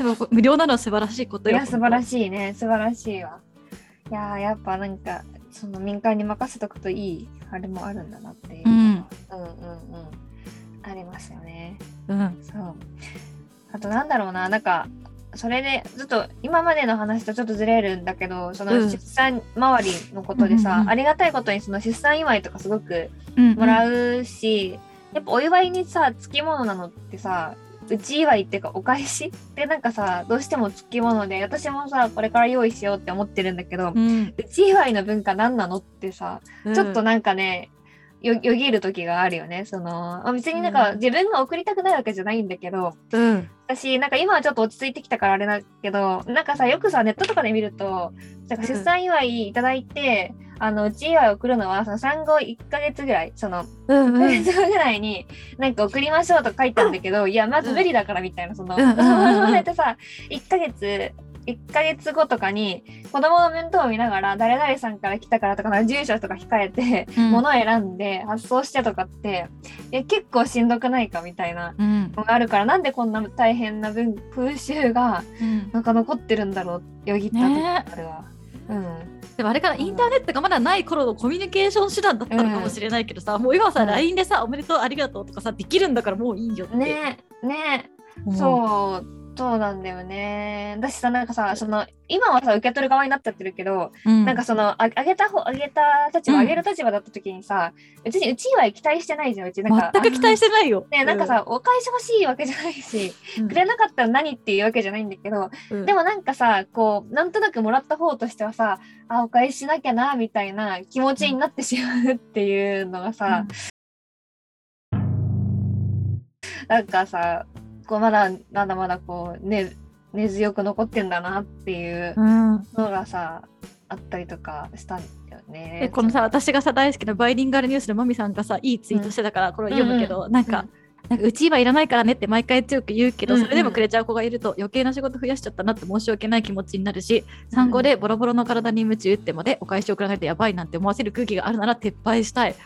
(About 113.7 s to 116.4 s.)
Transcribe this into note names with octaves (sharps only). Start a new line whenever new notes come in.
G2 B2 D#3 G3